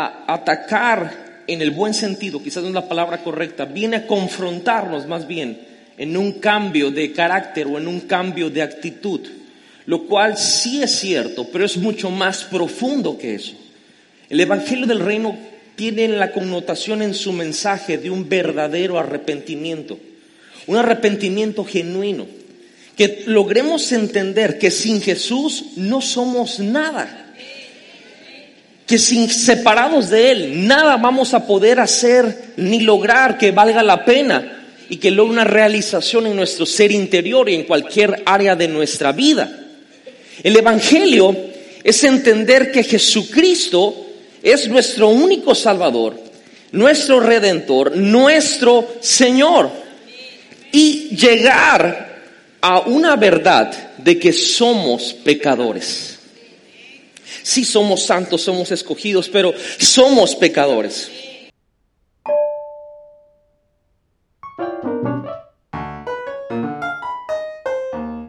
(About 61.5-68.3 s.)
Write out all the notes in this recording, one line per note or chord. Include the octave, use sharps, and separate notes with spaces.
D5 A5
C#6
E4 F4 C#5 D5 F5 G5
B3 C4 D4 D#4 A#4
B2 G3 C#4 D4 C#5
C#5 D5 E5
D2
B4
C#5
A#2
D3
F5
B5
D#5
C5
D#2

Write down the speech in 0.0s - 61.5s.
a atacar en el buen sentido, quizás no es la palabra correcta, viene a confrontarnos más bien en un cambio de carácter o en un cambio de actitud, lo cual sí es cierto, pero es mucho más profundo que eso. El Evangelio del Reino tiene la connotación en su mensaje de un verdadero arrepentimiento, un arrepentimiento genuino, que logremos entender que sin Jesús no somos nada que sin separados de Él nada vamos a poder hacer ni lograr que valga la pena y que logre una realización en nuestro ser interior y en cualquier área de nuestra vida. El Evangelio es entender que Jesucristo es nuestro único Salvador, nuestro Redentor, nuestro Señor. Y llegar a una verdad de que somos pecadores. Sí somos santos, somos escogidos, pero somos pecadores.